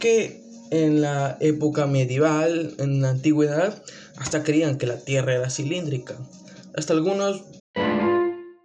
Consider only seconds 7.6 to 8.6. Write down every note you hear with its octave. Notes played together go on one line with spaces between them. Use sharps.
A2 G#3 D4 F4 B4
F4